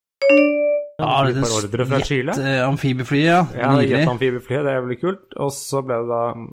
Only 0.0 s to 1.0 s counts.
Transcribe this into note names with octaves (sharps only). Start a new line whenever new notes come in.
C#5
D4
D5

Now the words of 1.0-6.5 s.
Ja, det er ordre fra Chile. Amfibieflyet, ja. Ja, Nydelig. Jet-amfibieflyet, det er veldig kult. Og så ble det da